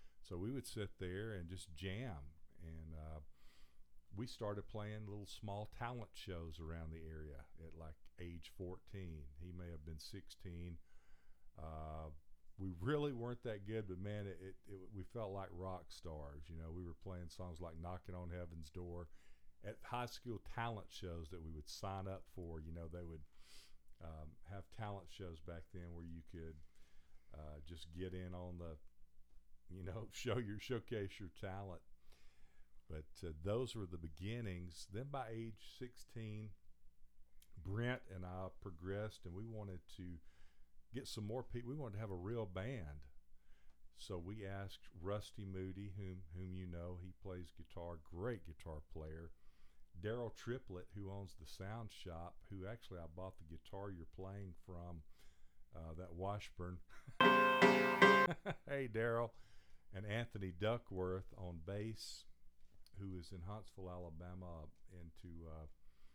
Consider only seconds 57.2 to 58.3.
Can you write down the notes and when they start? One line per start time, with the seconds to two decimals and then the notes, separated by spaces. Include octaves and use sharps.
57.21 E2 C#3 G3 C5
57.62 E2 C#3 G3
58.02 C#3 G3 C5